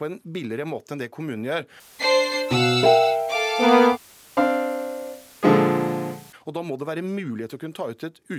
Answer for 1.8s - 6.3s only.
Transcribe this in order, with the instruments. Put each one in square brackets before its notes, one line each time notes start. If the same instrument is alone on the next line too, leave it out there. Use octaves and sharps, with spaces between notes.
[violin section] D4 C5 C7
[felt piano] B2 [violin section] F5 F#5 E6
[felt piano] A#4 E5 G5
[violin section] A4 F5 D6
[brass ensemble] A#3 B3
[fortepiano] C4 D4 F5
A#2 D3 F3 G#3 G#4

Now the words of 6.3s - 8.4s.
Og Da må det være mulighet til å kunne ta ut et